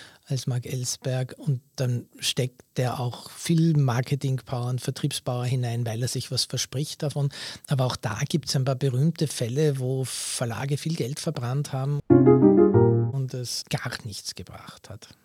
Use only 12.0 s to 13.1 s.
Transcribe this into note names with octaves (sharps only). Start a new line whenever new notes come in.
C3 C#4 F4
F4 G#4
G3 D#4 G4
F4 G#4
A#2 G4 A#4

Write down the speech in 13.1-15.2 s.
und es gar nichts gebracht hat.